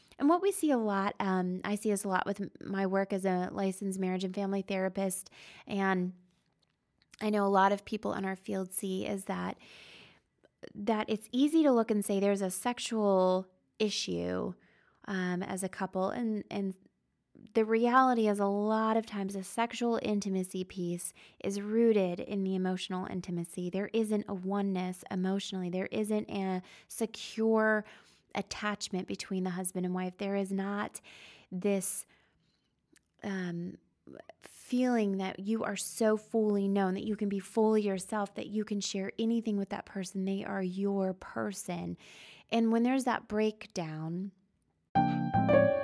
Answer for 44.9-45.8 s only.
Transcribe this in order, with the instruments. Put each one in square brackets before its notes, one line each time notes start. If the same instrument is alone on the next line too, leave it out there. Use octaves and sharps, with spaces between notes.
[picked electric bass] C#3 F3 A#3 D4 [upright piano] G5
[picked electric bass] A2 F3 G#3 C4 [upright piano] G5
[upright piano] D5
C#5